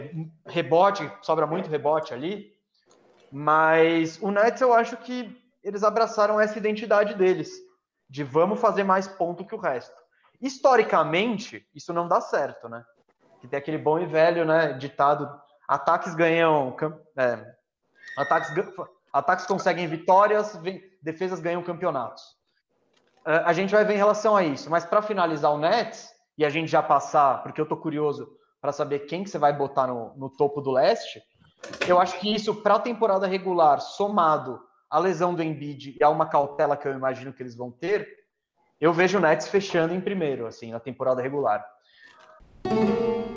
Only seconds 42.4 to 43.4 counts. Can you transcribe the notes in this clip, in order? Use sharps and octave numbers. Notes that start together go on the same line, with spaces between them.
F#4
A3
A4
G3
A#3